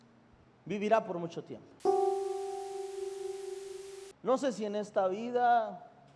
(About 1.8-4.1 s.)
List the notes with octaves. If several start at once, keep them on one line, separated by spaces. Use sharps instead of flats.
F#4 G4